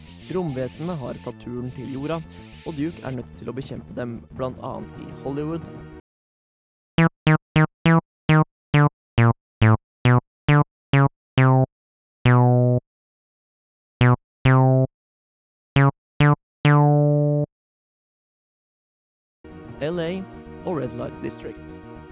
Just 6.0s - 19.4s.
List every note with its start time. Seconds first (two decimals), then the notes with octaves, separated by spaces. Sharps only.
6.98 E3
7.27 D#3
7.56 D#3
7.86 E3
8.29 D#3
8.74 D3
9.18 A#2
9.62 A2
10.05 B2
10.48 D3
10.93 C#3
11.38 C3
12.25 B2
14.01 B2
14.45 C3
15.76 C#3
16.20 D3
16.65 D3